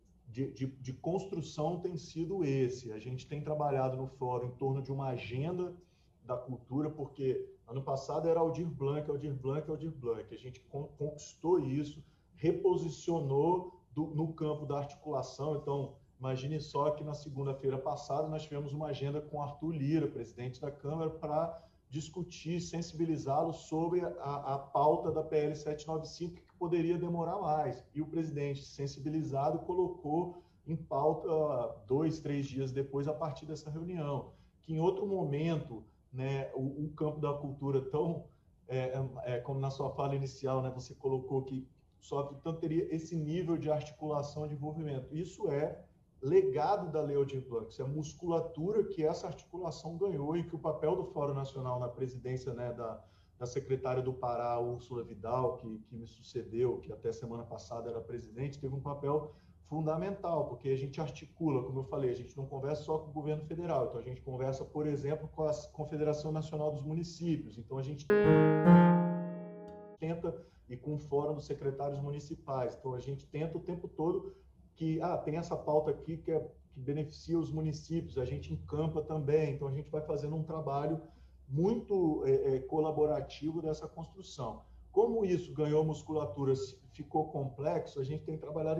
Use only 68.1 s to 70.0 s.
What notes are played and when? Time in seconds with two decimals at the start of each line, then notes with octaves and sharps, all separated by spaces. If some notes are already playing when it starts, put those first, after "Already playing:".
Already playing: G#3
68.25 D#3
68.65 F3